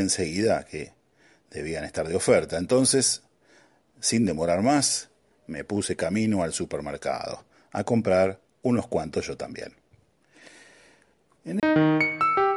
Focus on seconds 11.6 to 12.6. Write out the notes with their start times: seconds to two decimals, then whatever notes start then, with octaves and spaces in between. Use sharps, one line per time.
11.63 D#4
11.76 D#3
12.01 C#7
12.21 E6
12.37 G4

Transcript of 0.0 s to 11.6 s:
enseguida que debían estar de oferta. Entonces, sin demorar más, me puse camino al supermercado a comprar unos cuantos yo también. En